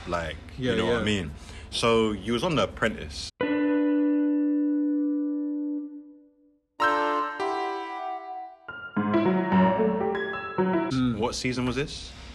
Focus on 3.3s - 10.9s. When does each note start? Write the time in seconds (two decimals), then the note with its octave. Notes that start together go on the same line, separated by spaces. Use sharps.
3.41 D4 B4
6.80 D4 F4 A4 A#5 C6 E6 G6
7.40 E4 G4 F#5
8.68 F6
8.97 G#2
9.14 E4
9.25 F#3
9.52 F#2
9.65 G#1
9.78 A3
10.01 G4
10.15 G#6
10.33 E6
10.58 F#3
10.73 E4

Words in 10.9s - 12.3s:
Mm. What season was this?